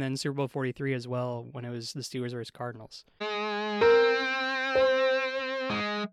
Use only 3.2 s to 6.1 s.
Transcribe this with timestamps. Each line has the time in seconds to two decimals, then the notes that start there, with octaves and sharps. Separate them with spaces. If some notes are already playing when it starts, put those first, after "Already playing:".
Already playing: G#3
3.81 C4 A#4
4.75 C5
5.70 G#3